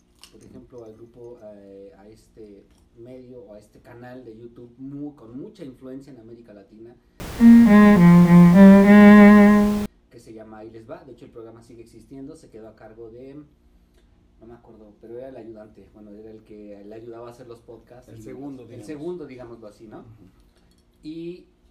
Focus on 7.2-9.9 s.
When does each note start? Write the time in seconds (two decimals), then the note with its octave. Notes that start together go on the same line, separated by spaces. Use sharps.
7.39 A#3
7.68 G#3
7.98 F3
8.26 F3
8.55 G3
8.85 G#3